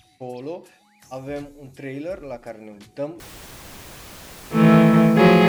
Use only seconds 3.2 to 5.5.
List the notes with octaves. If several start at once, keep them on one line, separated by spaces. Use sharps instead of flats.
D#3 E3 A3
F3 F#3 G#4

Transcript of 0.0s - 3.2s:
acolo. Avem un trailer la care ne uităm.